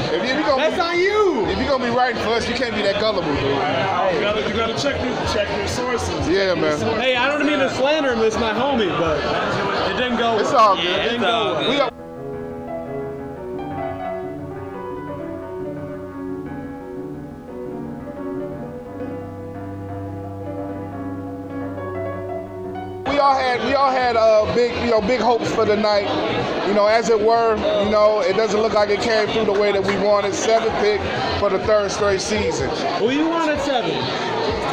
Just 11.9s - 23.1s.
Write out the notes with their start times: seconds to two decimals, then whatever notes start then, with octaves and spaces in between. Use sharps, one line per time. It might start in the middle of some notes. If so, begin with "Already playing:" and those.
Already playing: E2
11.99 E3
12.16 C#3
12.33 E2
12.50 E2
12.68 E3 E5
12.85 C#3
13.01 E2
13.19 E2
13.36 F#3 D5
13.54 D3
13.59 G5
13.71 F#2
13.78 E5
13.82 F#5
13.87 F#2
13.99 F#5
14.05 F#3 E5
14.23 D3
14.39 F#2
14.51 G4
14.56 F#2
14.74 F#3 B4
14.90 D3
14.96 B4
15.07 F#2 D4
15.19 E4
15.26 F#2
15.42 F#3
15.59 D3
15.65 D4
15.77 F#2
15.89 D4
15.94 F#2
16.11 F#3 C#4
16.28 D3
16.46 E2
16.62 E2
16.80 F#3
16.96 D3
17.14 E2
17.31 E2
17.48 F#3 B3
17.65 D3
17.71 A#3
17.83 E2
17.94 B3
18.00 E2
18.07 D4
18.16 F#3 C#4
18.34 D3
18.40 D4
18.51 E2 A#3
18.63 B3
18.69 E2
18.85 G2 B3
18.93 C#4
19.00 E3 B3
19.20 G2
19.38 E3
19.54 G2
19.72 E3
19.88 G2
20.05 E3
20.23 G2
20.40 E3
20.46 D4
20.58 G2
20.69 B3
20.75 E3
20.91 G2 C#4
21.08 E3
21.26 G2
21.44 E3
21.50 C#4
21.61 G2 D4
21.77 F#3 C#5
21.94 G2 E5
22.05 C#5
22.12 F#3 D5
22.29 G2 E5
22.46 F#3
22.64 G2
22.75 F#5
22.81 F#3